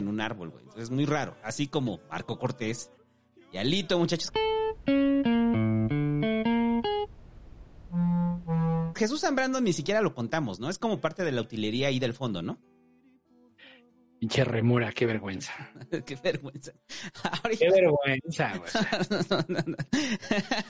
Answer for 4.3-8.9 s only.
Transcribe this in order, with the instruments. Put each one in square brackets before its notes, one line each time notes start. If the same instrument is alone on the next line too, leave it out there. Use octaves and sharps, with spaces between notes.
[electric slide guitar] A4
C#4
A#3
A2
D3
A3
A#3
G#4
[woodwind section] F3
E3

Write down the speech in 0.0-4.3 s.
en un árbol, güey. Es muy raro. Así como Marco Cortés y Alito, muchachos.